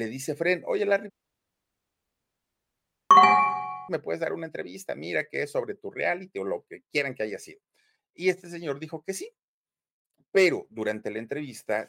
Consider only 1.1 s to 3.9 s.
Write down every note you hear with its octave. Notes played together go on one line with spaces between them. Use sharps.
C#6
F#5
G#5